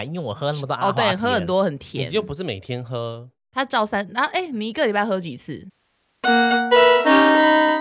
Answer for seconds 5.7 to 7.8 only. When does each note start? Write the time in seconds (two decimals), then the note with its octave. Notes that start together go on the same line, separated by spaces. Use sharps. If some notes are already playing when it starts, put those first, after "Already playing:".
6.24 A#3 F#5
6.72 A#4 B4 E5
7.06 C#4 D#4 G4
7.36 B5